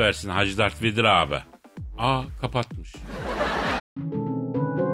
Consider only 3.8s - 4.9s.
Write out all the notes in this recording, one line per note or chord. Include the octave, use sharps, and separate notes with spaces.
D#3 E3 C#4
B2 G#3 C#4 A4
C4
D3 D#3 C#4 B4
E3 G3 F#4 C5